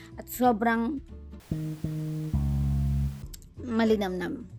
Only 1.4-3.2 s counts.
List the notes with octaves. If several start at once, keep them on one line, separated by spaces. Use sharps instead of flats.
D#3
D#3
C#2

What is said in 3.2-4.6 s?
malinamnam.